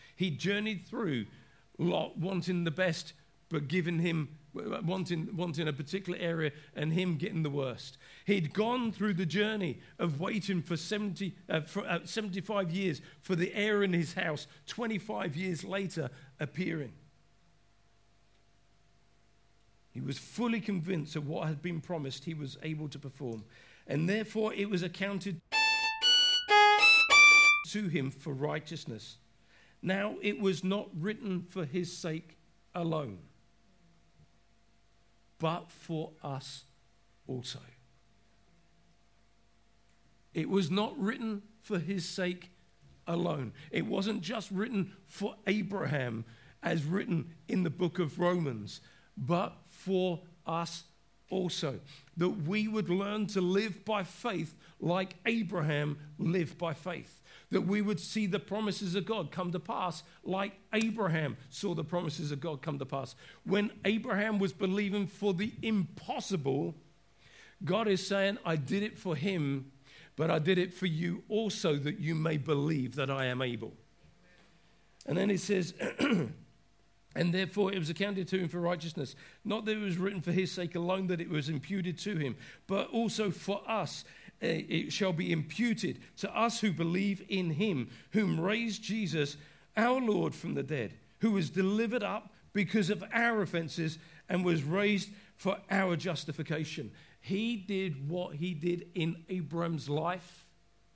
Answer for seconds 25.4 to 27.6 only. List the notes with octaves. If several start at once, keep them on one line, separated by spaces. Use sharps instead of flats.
A5
F#6
G#4
E6
D6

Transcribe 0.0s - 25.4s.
He journeyed through Lot wanting the best, but giving him wanting, wanting a particular area and him getting the worst. He'd gone through the journey of waiting for, 70, uh, for uh, 75 years for the heir in his house, 25 years later appearing. He was fully convinced of what had been promised he was able to perform, and therefore it was accounted